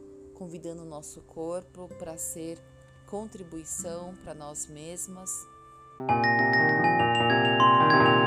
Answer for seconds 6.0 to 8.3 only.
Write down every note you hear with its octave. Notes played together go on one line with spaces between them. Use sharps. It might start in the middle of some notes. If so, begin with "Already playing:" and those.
Already playing: C3
A#2 G#5
A#6
C3 A#6
A#6
D#3
A#6
F3
G#5
A#2 F7
F7
A#2
C3 G#6
F7
C3 C6
C6
D#3
C3 G#6
A#2
F7